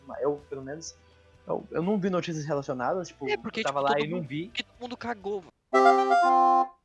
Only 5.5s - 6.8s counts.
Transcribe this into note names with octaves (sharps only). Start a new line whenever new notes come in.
C4 G4 E5
F5
G5
F5
C4 F4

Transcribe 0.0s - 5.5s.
mas Eu, pelo menos, eu, eu não vi notícias relacionadas. Tipo, É, porque, eu tava tipo, lá e não mundo- vi. porque todo mundo cagou.